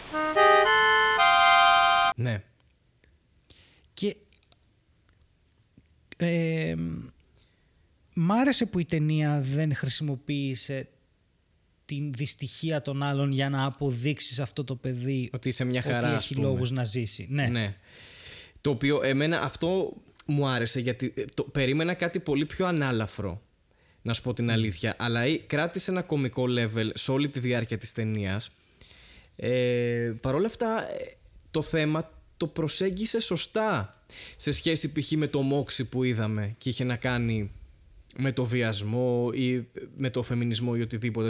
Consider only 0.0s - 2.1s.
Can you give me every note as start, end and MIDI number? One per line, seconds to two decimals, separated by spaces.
0.13 0.31 63
0.36 0.62 67
0.36 0.62 68
0.36 0.62 75
0.65 1.16 69
0.65 1.16 84
0.65 1.16 90
1.18 2.09 77
1.18 2.09 79
1.18 2.09 84
1.18 2.09 87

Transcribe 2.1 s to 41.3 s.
Ναι. Και Ε, μ' άρεσε που η ταινία δεν χρησιμοποίησε την δυστυχία των άλλων για να αποδείξει αυτό το παιδί ότι είσαι μια χαρά, ότι έχει λόγους να ζήσει. Ναι. ναι. Το οποίο εμένα αυτό μου άρεσε γιατί ε, το, περίμενα κάτι πολύ πιο ανάλαφρο να σου πω την αλήθεια αλλά κράτησε ένα κομικό level σε όλη τη διάρκεια της ταινίας. Ε, Παρ' όλα αυτά ε, το θέμα το προσέγγισε σωστά σε σχέση π.χ. με το μόξι που είδαμε και είχε να κάνει με το βιασμό ή με το φεμινισμό ή οτιδήποτε.